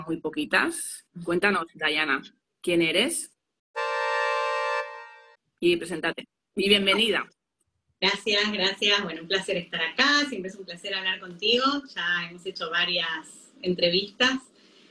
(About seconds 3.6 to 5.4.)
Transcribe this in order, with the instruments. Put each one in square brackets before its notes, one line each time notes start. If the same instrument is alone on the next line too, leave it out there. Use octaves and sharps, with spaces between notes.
[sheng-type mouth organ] A#4 C5 D5 A5 A#5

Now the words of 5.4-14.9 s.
y preséntate. Y bienvenida. Gracias, gracias. Bueno, un placer estar acá. Siempre es un placer hablar contigo. Ya hemos hecho varias entrevistas.